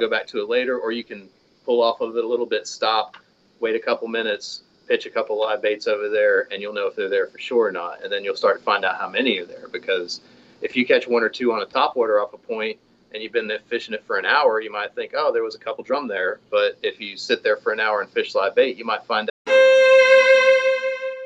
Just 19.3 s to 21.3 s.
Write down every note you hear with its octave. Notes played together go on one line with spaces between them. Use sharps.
C5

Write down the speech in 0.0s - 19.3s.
go back to it later, or you can pull off of it a little bit, stop, wait a couple minutes, pitch a couple live baits over there, and you'll know if they're there for sure or not. And then you'll start to find out how many are there because if you catch one or two on a top water off a point and you've been there fishing it for an hour, you might think, oh, there was a couple drum there. But if you sit there for an hour and fish live bait, you might find